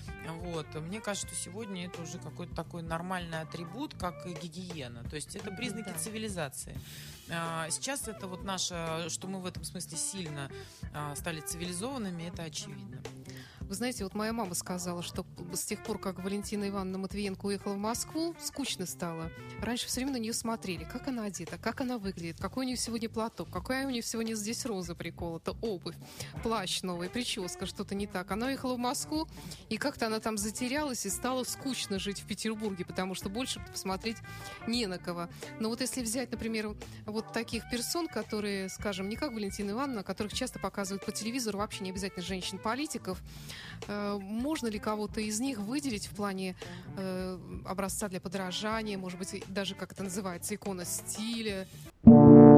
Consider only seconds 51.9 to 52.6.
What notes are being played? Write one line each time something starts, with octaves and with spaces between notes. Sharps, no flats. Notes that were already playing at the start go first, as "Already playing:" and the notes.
A#2 D3 A#3
D4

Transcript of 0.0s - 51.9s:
Вот. Мне кажется, что сегодня это уже какой-то такой нормальный атрибут, как гигиена. То есть это признаки да. цивилизации. А, сейчас это вот наше, что мы в этом смысле сильно а, стали цивилизованными, это очевидно. Вы знаете, вот моя мама сказала, что с тех пор, как Валентина Ивановна Матвиенко уехала в Москву, скучно стало. Раньше все время на нее смотрели, как она одета, как она выглядит, какой у нее сегодня платок, какая у нее сегодня здесь роза приколота, обувь, плащ новый, прическа, что-то не так. Она уехала в Москву, и как-то она там затерялась, и стало скучно жить в Петербурге, потому что больше посмотреть не на кого. Но вот если взять, например, вот таких персон, которые, скажем, не как Валентина Ивановна, которых часто показывают по телевизору, вообще не обязательно женщин-политиков, можно ли кого-то из них выделить в плане э, образца для подражания, может быть, даже, как это называется, икона стиля,